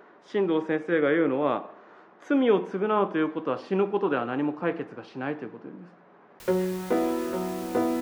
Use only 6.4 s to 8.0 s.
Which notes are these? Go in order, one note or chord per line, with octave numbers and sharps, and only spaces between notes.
F#3
B3 E4
F#3
B3 E4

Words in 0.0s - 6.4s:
進藤先生が言うのは罪を償うということは死ぬことでは何も解決がしないということで